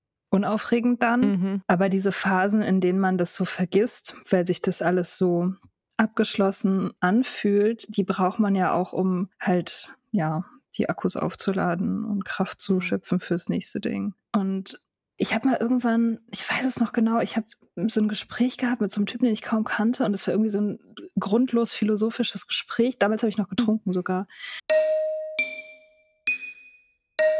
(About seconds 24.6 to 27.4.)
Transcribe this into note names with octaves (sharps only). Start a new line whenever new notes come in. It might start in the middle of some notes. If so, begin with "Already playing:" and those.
D#5
D7
D#7
D#5